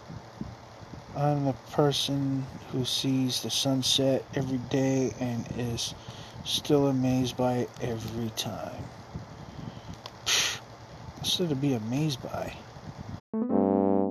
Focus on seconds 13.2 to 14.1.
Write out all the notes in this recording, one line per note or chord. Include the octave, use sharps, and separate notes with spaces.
A3
B3
G2 A3 C4